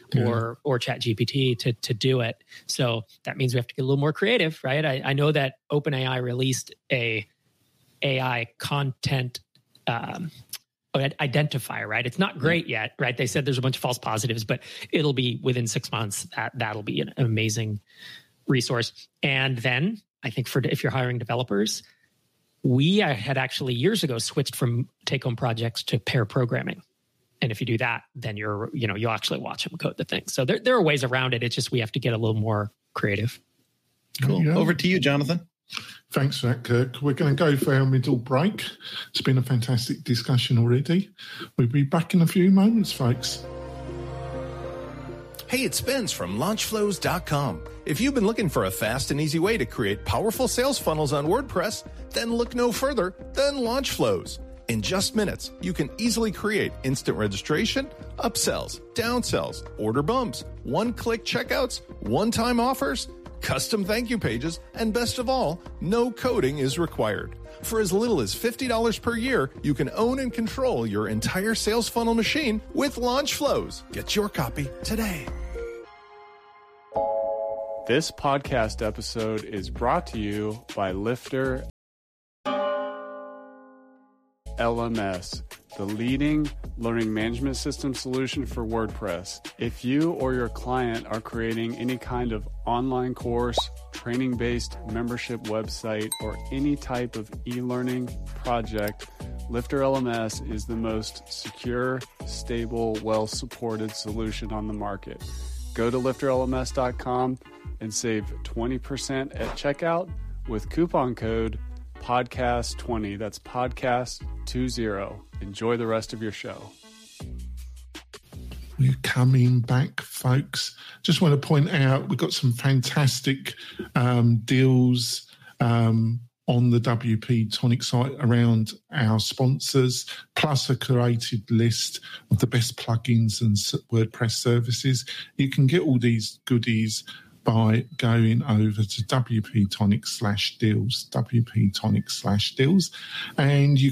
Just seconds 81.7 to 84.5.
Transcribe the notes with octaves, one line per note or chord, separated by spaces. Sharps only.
G#3 C4 D5